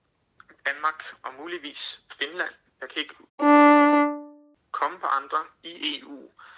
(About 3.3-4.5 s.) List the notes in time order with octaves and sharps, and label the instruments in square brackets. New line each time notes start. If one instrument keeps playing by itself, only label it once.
[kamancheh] D4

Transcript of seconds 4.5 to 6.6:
komme på andre i EU,